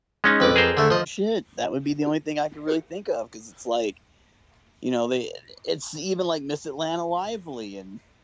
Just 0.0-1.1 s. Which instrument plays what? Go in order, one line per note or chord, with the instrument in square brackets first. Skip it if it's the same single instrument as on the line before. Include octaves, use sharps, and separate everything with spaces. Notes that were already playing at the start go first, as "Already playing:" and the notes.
[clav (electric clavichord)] G#3 C#4 D#4
[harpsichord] F2 B4 D6
[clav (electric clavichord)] G#4 A#4 C5
[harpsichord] D3 A3
F3 D#5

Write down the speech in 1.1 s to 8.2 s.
shit. That would be the only thing I could really think of because it's like, you know, they it's even like Miss Atlanta Lively and